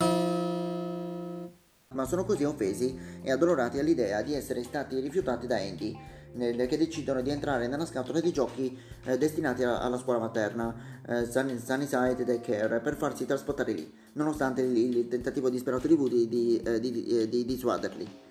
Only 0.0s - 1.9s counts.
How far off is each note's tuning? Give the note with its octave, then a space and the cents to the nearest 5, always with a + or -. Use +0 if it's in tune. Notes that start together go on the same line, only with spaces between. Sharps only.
F3 +0 E4 -40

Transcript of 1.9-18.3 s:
ma sono così offesi e addolorati all'idea di essere stati rifiutati da Andy che decidono di entrare nella scatola di giochi eh, destinati a, alla scuola materna eh, Sunnyside Daycare per farsi trasportare lì, nonostante il, il tentativo disperato di Woody di, eh, di, di, di dissuaderli.